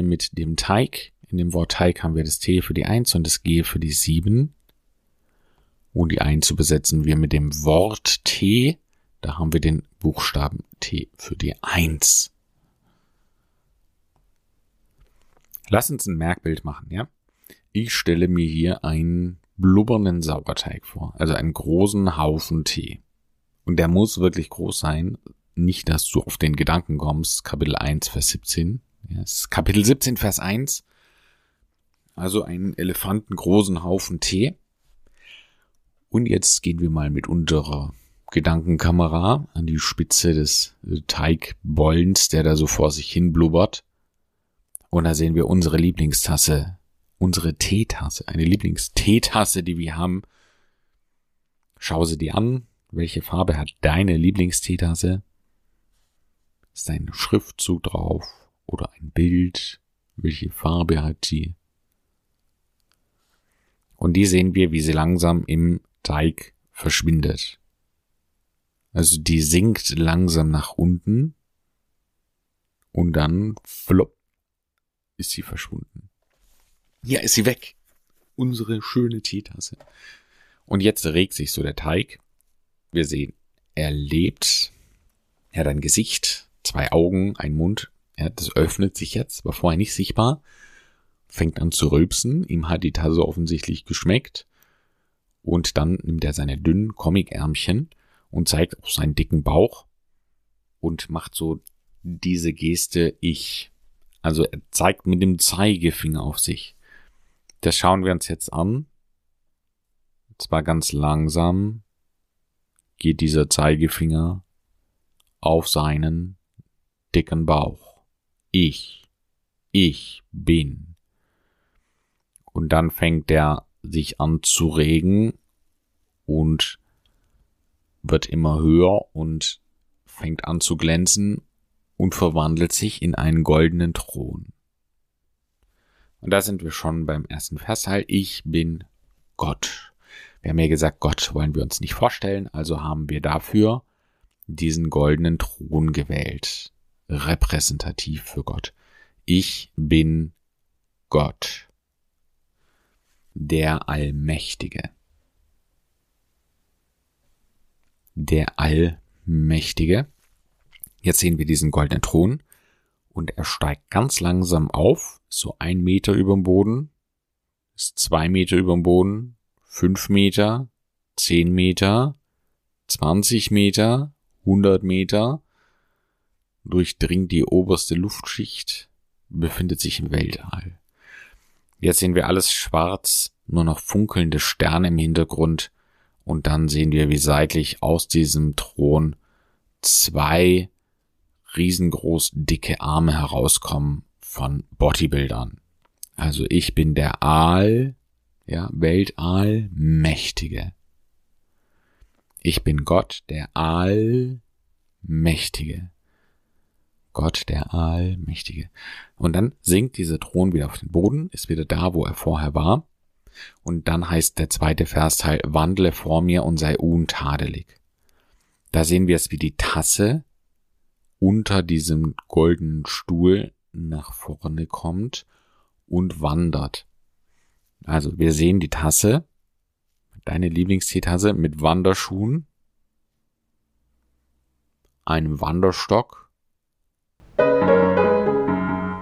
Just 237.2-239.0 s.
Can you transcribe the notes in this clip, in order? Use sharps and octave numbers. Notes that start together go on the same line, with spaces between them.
C#3 B4 D#5
F#2
A#4 C#5
F#2
G#4 B4
G#3
C#3 G#4
F#2
F#2